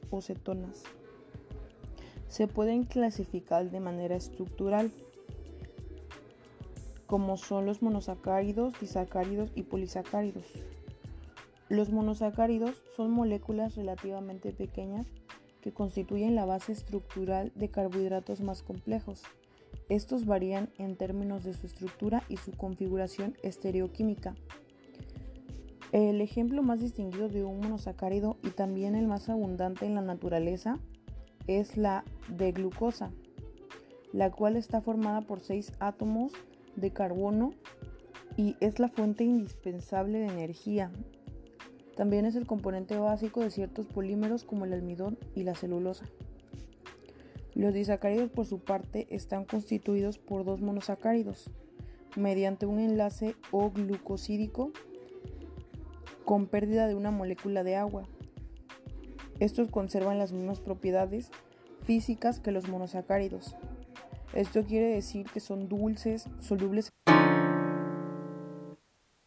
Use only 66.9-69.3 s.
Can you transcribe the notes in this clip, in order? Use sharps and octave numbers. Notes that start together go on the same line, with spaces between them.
D3 F3 C#4 D#4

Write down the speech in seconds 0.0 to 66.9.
o cetonas. Se pueden clasificar de manera estructural, como son los monosacáridos, disacáridos y polisacáridos. Los monosacáridos son moléculas relativamente pequeñas que constituyen la base estructural de carbohidratos más complejos. Estos varían en términos de su estructura y su configuración estereoquímica. El ejemplo más distinguido de un monosacárido y también el más abundante en la naturaleza es la de glucosa, la cual está formada por seis átomos de carbono y es la fuente indispensable de energía. También es el componente básico de ciertos polímeros como el almidón y la celulosa. Los disacáridos por su parte están constituidos por dos monosacáridos mediante un enlace O glucosídico con pérdida de una molécula de agua. Estos conservan las mismas propiedades físicas que los monosacáridos. Esto quiere decir que son dulces, solubles